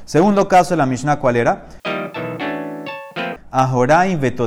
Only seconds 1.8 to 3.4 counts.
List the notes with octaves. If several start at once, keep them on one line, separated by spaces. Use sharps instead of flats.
D#3 F3 G3 A#3 E4 D#5
B1 D#3 E3 E5 A5
E3 A3 C#4 D4 F#4
C#5 A5
F3 A3 A#3 C4 B4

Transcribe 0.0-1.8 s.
Segundo caso de la Mishnah, ¿cuál era?